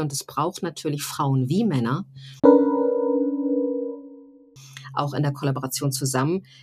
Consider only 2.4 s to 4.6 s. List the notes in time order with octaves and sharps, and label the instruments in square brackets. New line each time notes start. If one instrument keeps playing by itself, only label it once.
[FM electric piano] C#4 D4 A#4 B4